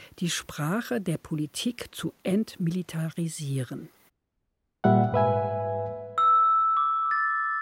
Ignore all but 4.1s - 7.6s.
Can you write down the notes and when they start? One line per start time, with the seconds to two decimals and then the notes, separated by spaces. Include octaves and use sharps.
4.84 A#2 G3 E5 F#5
5.13 G#2 B4 E5 G#5
6.18 E6
6.77 D6
7.11 A6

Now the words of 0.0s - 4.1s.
die Sprache der Politik zu entmilitarisieren.